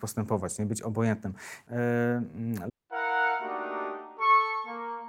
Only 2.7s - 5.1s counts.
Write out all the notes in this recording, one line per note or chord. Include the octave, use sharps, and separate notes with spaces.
E4 A#4 F5 F#5
A3 A#3 D4 D#4 F#4 G4
A4 C#6
A#3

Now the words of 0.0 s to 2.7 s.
postępować, nie być obojętnym. Mm,